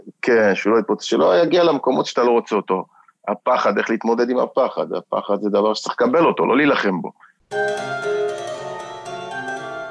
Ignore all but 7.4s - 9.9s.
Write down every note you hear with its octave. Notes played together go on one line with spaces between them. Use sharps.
F3 G#3 G5
E5
C3 F5
F3 G#3 E5
A#2 D#5
E5
D#5
F#3 A3
A#2 E5
F#3 A3 F5
C3 G5
E5
E3 A3 F5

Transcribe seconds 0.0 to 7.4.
כן, שהוא לא יתפוצץ, שלא יגיע למקומות שאתה לא רוצה אותו. הפחד, איך להתמודד עם הפחד, הפחד זה דבר שצריך לקבל אותו, לא להילחם בו.